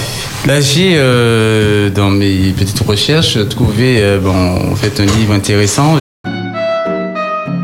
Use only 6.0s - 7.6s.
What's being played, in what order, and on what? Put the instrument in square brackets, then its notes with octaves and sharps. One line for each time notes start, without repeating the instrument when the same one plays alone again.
[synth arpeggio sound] A2 F#3 A3 C#4 F4 [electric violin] F#5
[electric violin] E5
[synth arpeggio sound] F#3 A#3 D#4 G4 A#4
[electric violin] D#5
[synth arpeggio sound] C#3 F3 A#3 C#4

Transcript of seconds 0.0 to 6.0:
Là, j'ai, euh, dans mes petites recherches, trouvé euh, bon, en fait, un livre intéressant,